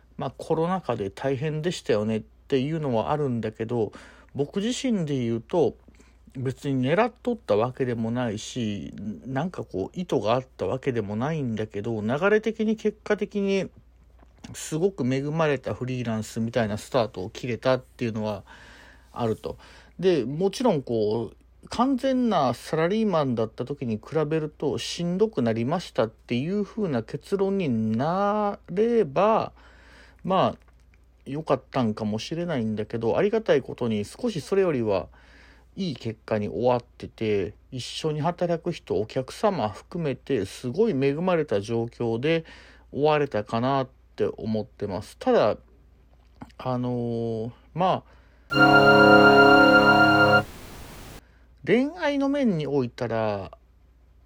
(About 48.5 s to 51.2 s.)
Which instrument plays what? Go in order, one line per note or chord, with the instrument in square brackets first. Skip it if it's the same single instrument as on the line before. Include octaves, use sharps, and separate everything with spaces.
[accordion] G#2 C#3 F6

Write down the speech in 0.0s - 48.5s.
まあコロナ禍で大変でしたよねっていうのはあるんだけど、僕自身で言うと、別に狙っとったわけでもないし、なんかこう意図があったわけでもないんだけど、流れ的に結果的にすごく恵まれたフリーランスみたいなスタートを切れたっていうのはあると。で、もちろんこう、完全なサラリーマンだった時に比べるとしんどくなりましたっていう風な結論になれば、まあ、良かったんかもしれないんだけど、ありがたいことに少しそれよりはいい結果に終わってて、一緒に働く人、お客様含めてすごい恵まれた状況で終われたかなっって思ってます。ただ、あのー、まあ、